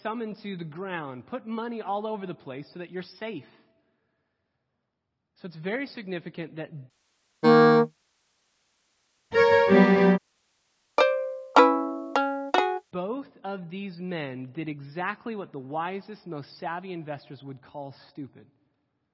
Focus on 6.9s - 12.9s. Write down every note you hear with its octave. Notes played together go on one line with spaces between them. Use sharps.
D#3 A#3
A#4 C#5
F#3 G3 B3 G4
C5 D5
C#4 E4 B4
C#4
F#4 G#4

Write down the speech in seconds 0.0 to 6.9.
some into the ground. Put money all over the place so that you're safe. So it's very significant that